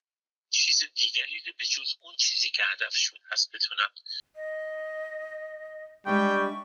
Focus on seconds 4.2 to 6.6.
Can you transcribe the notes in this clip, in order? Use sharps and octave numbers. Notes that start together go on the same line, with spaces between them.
D#5
G3 G#3 D4 E5 G5 C#6